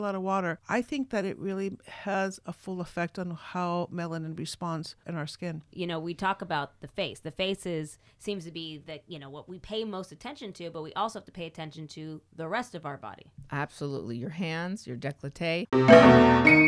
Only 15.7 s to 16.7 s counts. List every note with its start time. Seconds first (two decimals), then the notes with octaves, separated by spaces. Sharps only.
15.73 C3
15.88 A#1 A#2 C4 B4 E5
16.02 E2 B2 A3
16.45 D#3 C#7 D#7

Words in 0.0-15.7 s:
lot of water, I think that it really has a full effect on how melanin responds in our skin. you know, we talk about the face. The face is seems to be that you know what we pay most attention to, but we also have to pay attention to the rest of our body. Absolutely. Your hands, your décolleté.